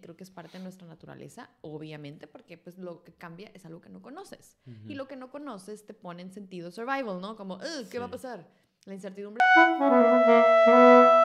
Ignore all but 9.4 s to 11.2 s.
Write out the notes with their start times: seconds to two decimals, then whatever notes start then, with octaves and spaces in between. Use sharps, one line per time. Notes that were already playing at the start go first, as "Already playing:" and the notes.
Already playing: F#5
9.57 E4
9.79 C#4 E5
9.90 B3
10.01 A#3
10.11 B3
10.26 A#3
10.67 A#3
10.72 B3